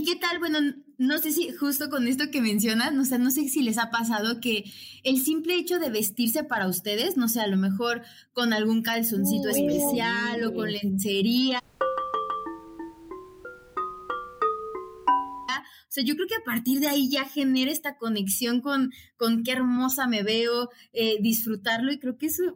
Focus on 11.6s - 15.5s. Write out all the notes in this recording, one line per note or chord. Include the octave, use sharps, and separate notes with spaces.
C5 D6
D6
A4 D6
D6
E4
E4
F#4
B4
F#4 D#6
B4 D6
A4 D#6
F#4
C#4 B5